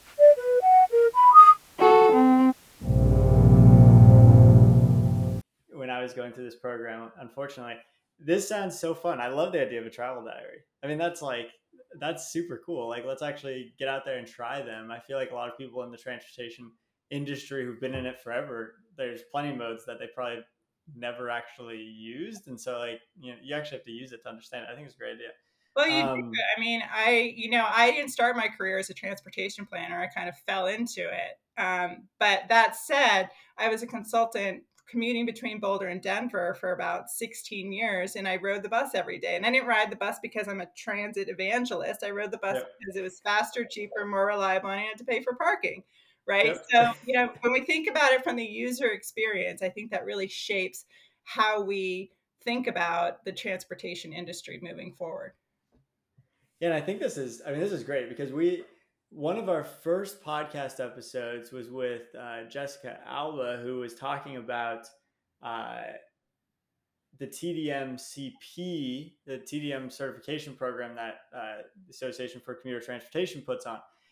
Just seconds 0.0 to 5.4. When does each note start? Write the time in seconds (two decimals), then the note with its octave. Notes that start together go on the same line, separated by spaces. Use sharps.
0.20 D5
0.37 B4
0.61 F#5
0.91 A#4
1.14 B5
1.34 D#6
1.79 F#4 A4
2.12 C4
2.82 A#1 G2 C3